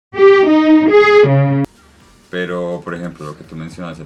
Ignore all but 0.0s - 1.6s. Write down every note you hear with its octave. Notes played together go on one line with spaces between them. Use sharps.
G4
D#4
G#4
C#3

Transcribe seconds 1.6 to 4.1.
Pero, por ejemplo, lo que tú mencionas, el